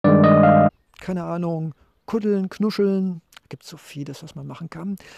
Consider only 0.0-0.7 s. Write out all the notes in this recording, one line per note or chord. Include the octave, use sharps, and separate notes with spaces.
G2 D#3 G#3 D5
D#5
F5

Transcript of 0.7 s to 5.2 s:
keine Ahnung, kuddeln, knuscheln. Gibt so vieles, was man machen kann.